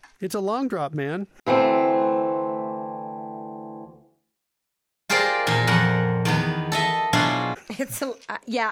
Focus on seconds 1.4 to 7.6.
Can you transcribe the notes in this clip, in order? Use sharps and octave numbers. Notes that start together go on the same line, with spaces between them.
D2 E3 A3 C4
F4 G4 G#4 A#4 C5 D5
E2 A#2 A#4
F2 A#4 F#5
E2 D#3 B3
A4 D#5 E5
B2 F#3 D4 E4 F4 G#4